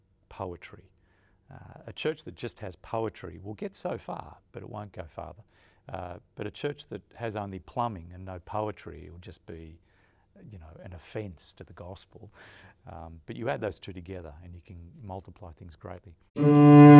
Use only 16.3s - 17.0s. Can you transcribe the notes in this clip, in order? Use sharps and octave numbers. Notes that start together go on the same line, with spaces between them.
D3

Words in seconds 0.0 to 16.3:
poetry. Uh, a church that just has poetry will get so far, but it won't go farther. Uh, but a church that has only plumbing and no poetry will just be you know, an offence to the gospel. Um, but you add those two together and you can multiply things greatly.